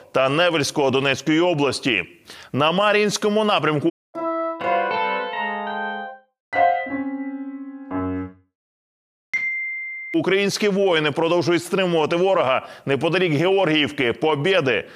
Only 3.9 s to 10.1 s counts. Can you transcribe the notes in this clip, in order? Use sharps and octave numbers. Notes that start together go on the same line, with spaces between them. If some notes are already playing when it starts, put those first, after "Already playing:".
E4 E5
G3 F4 F#4 B4 C5 F5
G3 C4 A4
G#3 A#5
G5
C5 D#5 F5 F#5 B6
C4 C#4
F#2
C7